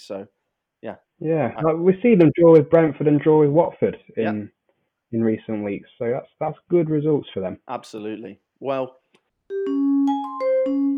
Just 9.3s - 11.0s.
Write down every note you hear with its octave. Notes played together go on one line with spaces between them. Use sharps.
G4
C#4
G#5
C6
C5
C#4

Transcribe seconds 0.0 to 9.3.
So, yeah, yeah, like we see them draw with Brentford and draw with Watford in yeah. in recent weeks. So that's that's good results for them. Absolutely. Well,